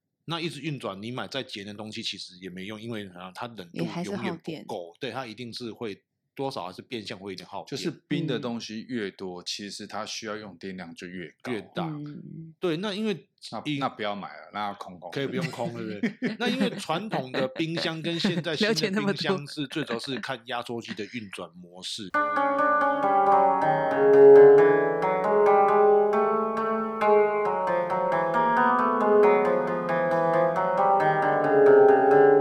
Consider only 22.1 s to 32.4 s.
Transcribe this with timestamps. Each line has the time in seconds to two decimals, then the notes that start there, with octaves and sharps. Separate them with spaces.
22.14 D4
22.36 C#4
22.58 D4
22.81 C#4
23.03 G3
23.26 G3
23.32 F#3
23.62 D#3
23.91 C#3
24.13 C#3
24.35 D3
24.58 E3
25.02 F#3
25.24 G#3
25.46 G3
25.68 G#3
26.13 A3
26.57 A3
27.01 G#3
27.45 F#3
27.67 F3
27.90 F#3
28.12 E3
28.34 A#3
28.57 B3
28.79 A3
29.01 G#3
29.23 F#3
29.45 F3
29.67 F3
29.89 E3
30.11 E3
30.33 F3
30.56 F#3
30.77 G3
31.00 D#3
31.22 D3
31.44 C#3
31.66 C3
31.88 C#3
32.11 D3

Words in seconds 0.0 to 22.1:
那一直运转，你买再节能的东西其实也没用，因为啊它冷度永远不够，对，它一定是会。多少还是变相会有点耗，就是冰的东西越多，嗯、其实它需要用电量就越高越大。嗯、对，那因为那那不要买了，那要空空，可以不用空，对不对？那因为传统的冰箱跟现在新的冰箱是最主要是看压缩机的运转模式。